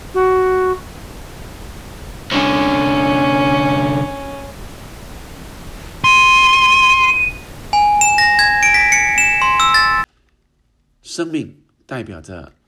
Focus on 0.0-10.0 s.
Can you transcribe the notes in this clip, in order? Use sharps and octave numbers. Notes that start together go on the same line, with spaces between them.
F#4
C2 D3 C#4
C6 D#7
G#5
E7
A#6
G#6
D7
B6
C#7
E7
C6
E6
A6